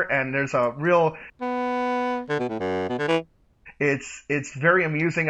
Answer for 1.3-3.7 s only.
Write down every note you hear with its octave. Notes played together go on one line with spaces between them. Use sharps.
B3
D3
B2
A2
F#2
B2
D3
E3